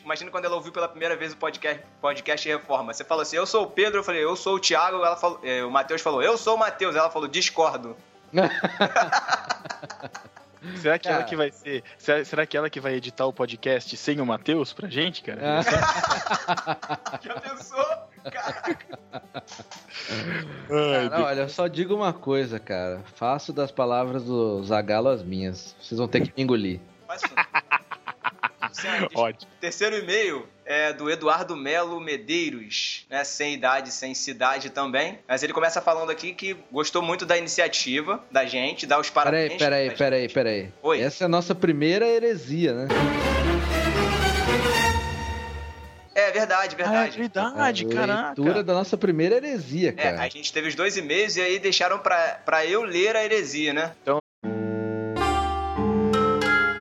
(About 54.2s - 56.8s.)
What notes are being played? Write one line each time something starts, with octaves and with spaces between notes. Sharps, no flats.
A2 G3
D2 F4 G4
G#2 D3 G3 G#3
C4
G#4 F5